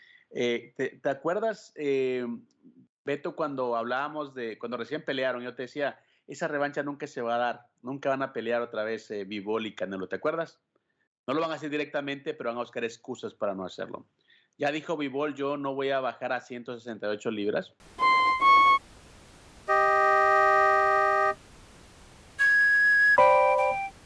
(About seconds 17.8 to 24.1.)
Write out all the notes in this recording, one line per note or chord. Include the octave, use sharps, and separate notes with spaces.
C6
C#6
G4 D#5
G#6
C5 D5 G5 B5
G5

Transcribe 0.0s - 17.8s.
Eh, ¿te, acuerdas, eh, Beto, cuando hablábamos de, cuando recién pelearon, yo te decía, esa revancha nunca se va a dar, nunca van a pelear otra vez eh, y Canelo, ¿te acuerdas? No lo van a hacer directamente, pero van a buscar excusas para no hacerlo. Ya dijo Vivol, yo no voy a bajar a 168 libras.